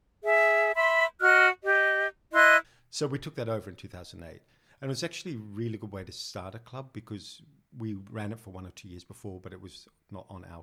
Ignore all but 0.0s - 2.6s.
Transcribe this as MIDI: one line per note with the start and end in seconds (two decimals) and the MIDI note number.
0.24 0.71 68
0.24 0.71 76
0.75 1.05 76
0.75 1.05 83
0.75 1.05 84
1.22 1.47 66
1.22 1.47 75
1.22 1.47 89
1.22 1.47 90
1.64 2.06 67
1.64 2.06 75
2.33 2.56 64
2.33 2.56 75
2.33 2.56 84
2.33 2.56 90